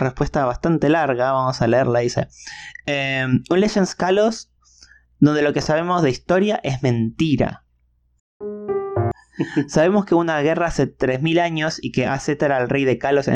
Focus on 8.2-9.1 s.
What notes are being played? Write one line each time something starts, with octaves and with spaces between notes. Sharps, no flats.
G#3
G4
A#2